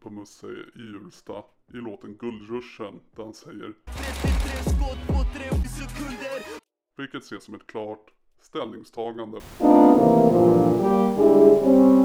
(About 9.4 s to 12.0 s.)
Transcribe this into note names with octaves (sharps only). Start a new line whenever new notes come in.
A3 B3 C4 D4 D#4 F4
C3 D#3 E3 A3 A#3
G2 A#2 D3 E3 F3
G3 A#3 G4
D3 G3 G#3 E4 G#4
G3 C4 C#4